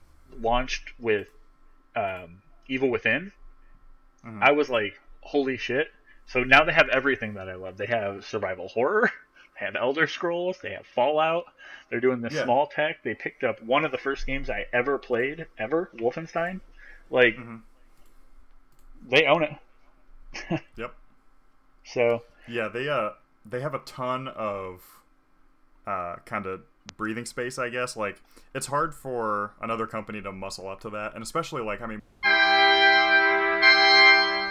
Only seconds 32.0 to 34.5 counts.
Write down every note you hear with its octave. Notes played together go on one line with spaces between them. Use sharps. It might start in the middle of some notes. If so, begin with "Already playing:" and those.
G3 E4 G4 G5 C6
G5 C6